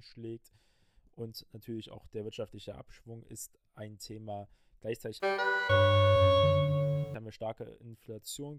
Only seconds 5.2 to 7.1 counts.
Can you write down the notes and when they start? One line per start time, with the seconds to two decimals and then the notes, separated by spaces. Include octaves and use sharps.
5.23 G3
5.38 B4
5.69 G2 C#5
6.16 F#2
6.43 D3